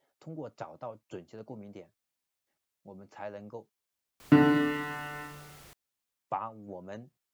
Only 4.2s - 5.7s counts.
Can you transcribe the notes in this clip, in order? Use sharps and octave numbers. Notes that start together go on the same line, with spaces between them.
D3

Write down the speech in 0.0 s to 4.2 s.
通过找到准确的共鸣点，我们才能够